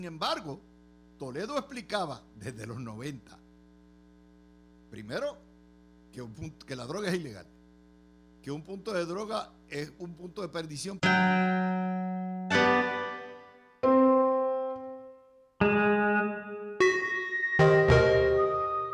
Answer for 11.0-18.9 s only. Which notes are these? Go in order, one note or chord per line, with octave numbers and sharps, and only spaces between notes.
F#3 G5
B3 G4 D5 F#5 A5
C4
G#3
F#4 A#6 B6
D#3 G4 C5 D#5
D2 B2 A#4
D#6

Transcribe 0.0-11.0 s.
embargo, Toledo explicaba desde los 90, primero, que, la droga es ilegal que un punto de droga es un punto de perdición